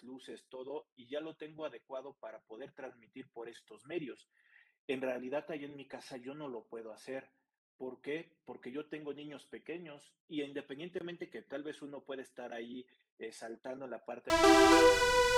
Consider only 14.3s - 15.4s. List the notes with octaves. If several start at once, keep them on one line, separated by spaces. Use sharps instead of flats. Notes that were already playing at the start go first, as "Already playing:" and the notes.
Already playing: E4
G4
B4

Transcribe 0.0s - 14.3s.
luces, todo, y ya lo tengo adecuado para poder transmitir por estos medios. En realidad, ahí en mi casa yo no lo puedo hacer. ¿Por qué? Porque yo tengo niños pequeños y independientemente que tal vez uno pueda estar ahí eh, saltando en la parte